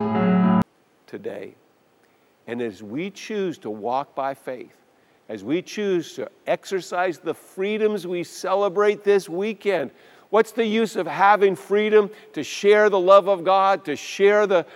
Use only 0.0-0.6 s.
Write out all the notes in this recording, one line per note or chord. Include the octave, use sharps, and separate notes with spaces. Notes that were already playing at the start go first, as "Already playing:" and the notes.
Already playing: A2 G#4
F#3
A2